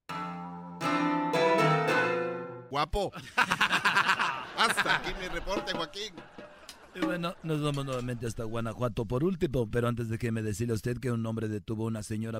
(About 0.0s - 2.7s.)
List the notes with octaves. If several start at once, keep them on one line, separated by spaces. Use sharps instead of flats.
F2
E3 F3 C4 D4
F#3 G3 E4 F4 B4
D#3 A3 A#3 C4 A4
F2 B2 G3 F4 B4 C5